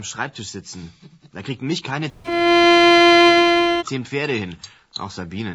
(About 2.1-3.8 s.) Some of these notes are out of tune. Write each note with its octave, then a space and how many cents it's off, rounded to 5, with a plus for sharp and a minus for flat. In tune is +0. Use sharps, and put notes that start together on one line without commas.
F4 -25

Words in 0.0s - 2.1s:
Schreibtisch sitzen. Da kriegt mich keine